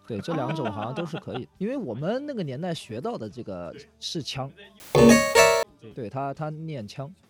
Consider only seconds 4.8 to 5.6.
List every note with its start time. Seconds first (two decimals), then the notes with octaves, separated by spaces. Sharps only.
4.95 C#2 A#2
5.09 C#5 D#5 G#5
5.35 A#4 C#5 D5 E5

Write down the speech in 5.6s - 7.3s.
对他他念枪，